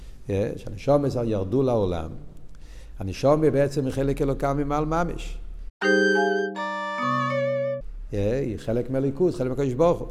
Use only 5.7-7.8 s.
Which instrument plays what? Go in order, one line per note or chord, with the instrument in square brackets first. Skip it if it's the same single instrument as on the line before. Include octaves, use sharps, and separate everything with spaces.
[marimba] G3 D#4 C5 [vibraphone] G4 G#4 [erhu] G6
[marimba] F5 G#5
[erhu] D5 [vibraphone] A#5
[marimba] C3 B3 [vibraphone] C#6 D#6
[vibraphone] C#5